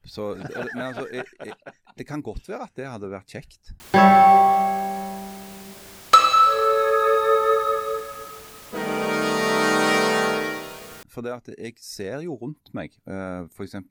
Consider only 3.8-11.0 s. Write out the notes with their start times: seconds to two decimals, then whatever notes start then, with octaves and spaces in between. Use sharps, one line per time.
3.94 G3 C#5 E5
6.13 E6
6.45 A4 C#5 D#6
8.73 D#3 G3 A3 B3 D#4 A#4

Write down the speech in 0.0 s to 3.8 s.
Så, men altså, jeg, jeg, det kan godt være at det hadde vært kjekt.